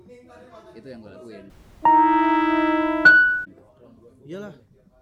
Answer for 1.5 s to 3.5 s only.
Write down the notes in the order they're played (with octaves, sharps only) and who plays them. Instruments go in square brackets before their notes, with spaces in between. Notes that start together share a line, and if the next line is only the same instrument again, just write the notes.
[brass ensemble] D#4 E4 [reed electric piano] A#5
[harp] F#6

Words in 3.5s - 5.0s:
Gitu. iyalah